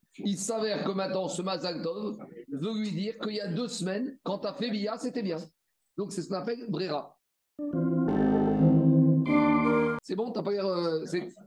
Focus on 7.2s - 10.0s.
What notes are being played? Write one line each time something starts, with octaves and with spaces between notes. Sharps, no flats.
D4
E3 C4 F4
G#1 D#4 G4 A4
D#3 E3 C4
D#2 D4 C6 D6
A#4